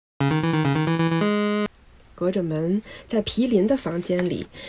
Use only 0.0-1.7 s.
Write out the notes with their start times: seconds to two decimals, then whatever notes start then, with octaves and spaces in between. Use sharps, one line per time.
0.21 C#3
0.31 D#3
0.43 E3
0.54 D#3
0.65 C#3
0.76 D#3
0.87 E3
0.99 E3
1.11 E3
1.21 G#3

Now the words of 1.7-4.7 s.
隔着门，在毗邻的房间里，